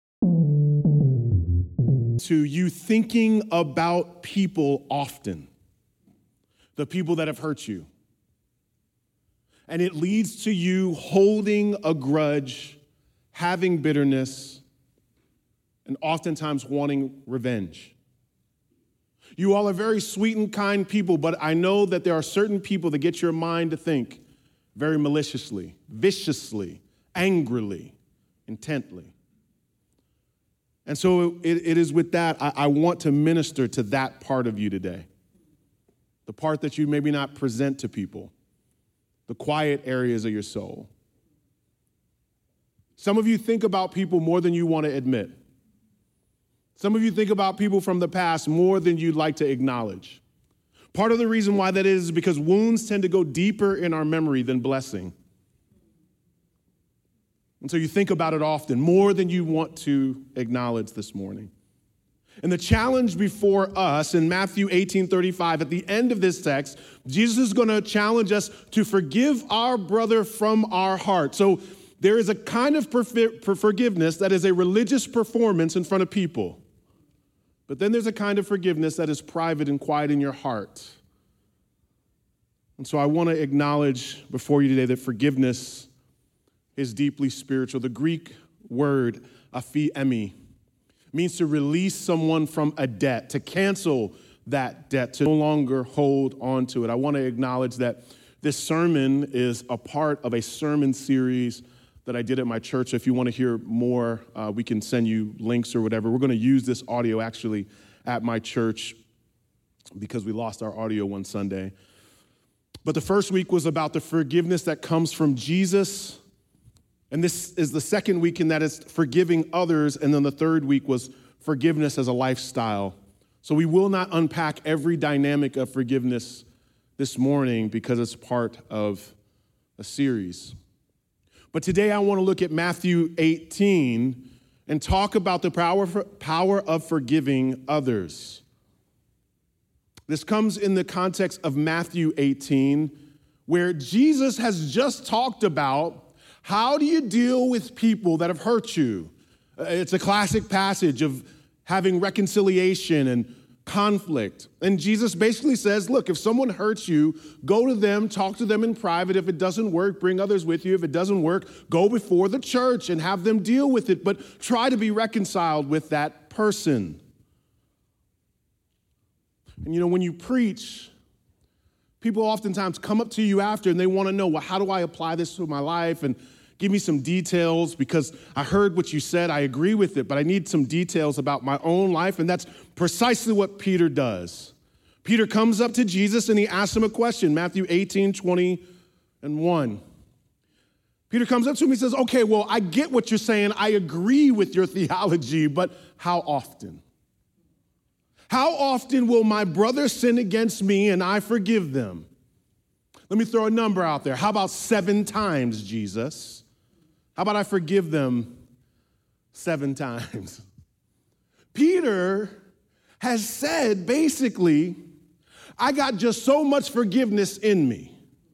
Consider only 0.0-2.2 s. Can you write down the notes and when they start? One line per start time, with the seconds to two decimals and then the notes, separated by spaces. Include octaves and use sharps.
0.22 F3
0.33 E3
0.43 D3
0.85 D3
1.00 C3
1.16 A#2
1.32 F2
1.40 E2
1.47 F2
1.79 A#2
1.88 C3
1.98 A#2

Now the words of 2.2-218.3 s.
to you thinking about people often, the people that have hurt you. And it leads to you holding a grudge, having bitterness, and oftentimes wanting revenge. You all are very sweet and kind people, but I know that there are certain people that get your mind to think very maliciously, viciously, angrily, intently. And so it, it is with that, I, I want to minister to that part of you today. The part that you maybe not present to people, the quiet areas of your soul. Some of you think about people more than you want to admit. Some of you think about people from the past more than you'd like to acknowledge. Part of the reason why that is is because wounds tend to go deeper in our memory than blessing. And so you think about it often, more than you want to acknowledge this morning. And the challenge before us in Matthew 18 35, at the end of this text, Jesus is going to challenge us to forgive our brother from our heart. So there is a kind of forgiveness that is a religious performance in front of people. But then there's a kind of forgiveness that is private and quiet in your heart. And so I want to acknowledge before you today that forgiveness is deeply spiritual. The Greek word aphiemi means to release someone from a debt, to cancel that debt, to no longer hold on to it. I want to acknowledge that this sermon is a part of a sermon series that I did at my church. So If you want to hear more, uh, we can send you links or whatever. We're going to use this audio actually at my church because we lost our audio one Sunday. But the first week was about the forgiveness that comes from Jesus. And this is the second week in that it's forgiving others. And then the third week was forgiveness as a lifestyle. So we will not unpack every dynamic of forgiveness this morning because it's part of a series. But today I want to look at Matthew 18 and talk about the power, power of forgiving others. This comes in the context of Matthew 18, where Jesus has just talked about how do you deal with people that have hurt you? Uh, It's a classic passage of having reconciliation and conflict. And Jesus basically says, look, if someone hurts you, go to them, talk to them in private. If it doesn't work, bring others with you. If it doesn't work, go before the church and have them deal with it, but try to be reconciled with that person. And you know, when you preach, people oftentimes come up to you after and they want to know, well, how do I apply this to my life? And give me some details because I heard what you said. I agree with it, but I need some details about my own life. And that's precisely what Peter does. Peter comes up to Jesus and he asks him a question Matthew 18, 20, and 1. Peter comes up to him and says, Okay, well, I get what you're saying. I agree with your theology, but how often? How often will my brother sin against me and I forgive them? Let me throw a number out there. How about seven times, Jesus? How about I forgive them seven times? Peter has said basically, I got just so much forgiveness in me.